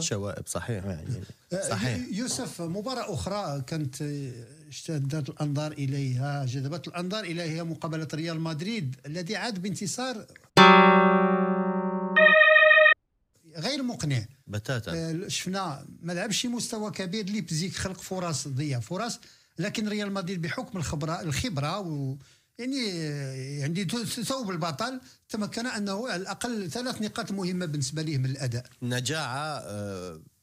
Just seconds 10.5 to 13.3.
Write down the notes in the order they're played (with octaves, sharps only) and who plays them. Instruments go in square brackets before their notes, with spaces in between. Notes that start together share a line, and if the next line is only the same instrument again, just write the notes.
[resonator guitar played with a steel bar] F#3 G3
[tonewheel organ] D#5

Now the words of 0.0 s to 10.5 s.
شوائب صحيح. يعني آه، صحيح. يوسف مباراة أخرى كانت اشتدت الأنظار إليها جذبت الأنظار إليها مقابلة ريال مدريد الذي عاد بانتصار